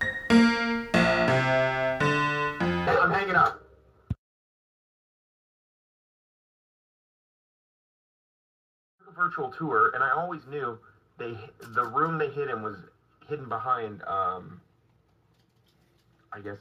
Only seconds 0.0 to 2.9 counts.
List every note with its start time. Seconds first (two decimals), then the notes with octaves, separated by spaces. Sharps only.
0.01 A#6
0.30 A#3
0.94 A#1
1.28 C3
2.00 D3
2.61 F2